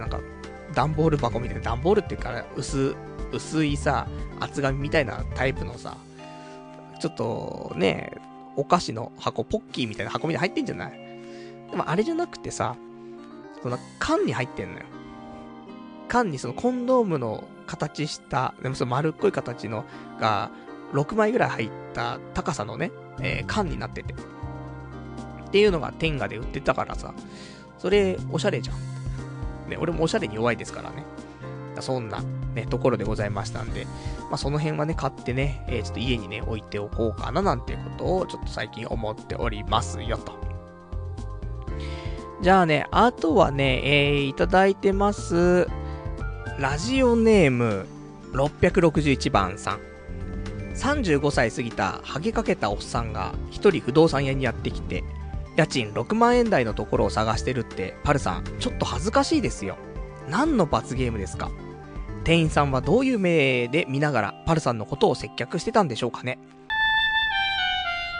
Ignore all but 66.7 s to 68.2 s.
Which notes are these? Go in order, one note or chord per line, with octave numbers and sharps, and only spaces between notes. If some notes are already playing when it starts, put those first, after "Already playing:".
Already playing: A5
G5
F#5
F5